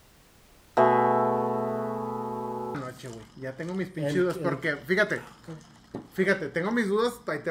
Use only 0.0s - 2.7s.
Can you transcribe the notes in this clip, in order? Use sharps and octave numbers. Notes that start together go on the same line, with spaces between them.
B2 A3 G#4 E5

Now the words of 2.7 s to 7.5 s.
noche, güey? Ya tengo mis pinches dudas. Porque, fíjate, fíjate, tengo mis dudas. Ahí te